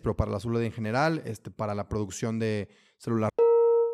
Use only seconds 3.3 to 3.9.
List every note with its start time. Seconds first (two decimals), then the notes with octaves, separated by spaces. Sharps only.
3.39 A#4